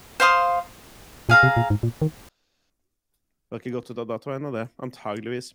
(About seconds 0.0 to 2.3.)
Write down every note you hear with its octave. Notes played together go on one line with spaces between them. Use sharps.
C5 F5 C6 D#6
A#2 G#4 F5 A#5
C3
A#2
G#2
A#2
D#3